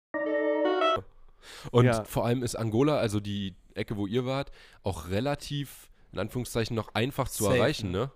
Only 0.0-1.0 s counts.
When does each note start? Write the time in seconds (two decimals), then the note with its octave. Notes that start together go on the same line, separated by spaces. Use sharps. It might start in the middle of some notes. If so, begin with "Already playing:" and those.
0.14 D#4 D5 A#5
0.26 A4
0.65 F#4 F5
0.81 E5